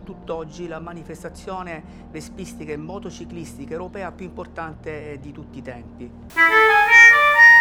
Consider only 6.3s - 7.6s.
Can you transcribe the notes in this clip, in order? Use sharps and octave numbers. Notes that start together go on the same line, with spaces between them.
E4
A4
G#5
A#4
D5
A#5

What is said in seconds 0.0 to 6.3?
tutt'oggi la manifestazione vespistica e motociclistica europea più importante di tutti i tempi.